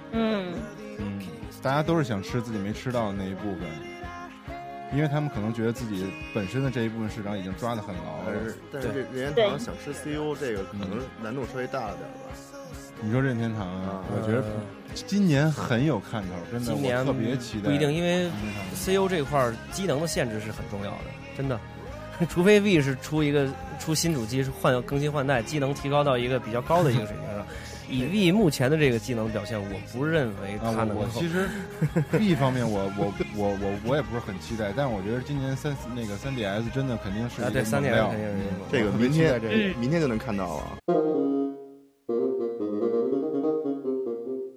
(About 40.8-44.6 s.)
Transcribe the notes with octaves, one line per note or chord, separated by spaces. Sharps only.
F3
D#3
D#3
C#3
A#2
C3
A#2
G#2
G#2
A#2
A#2
C3
C#3
D#3
C#3
D#3
C#3
C3
A#2
C3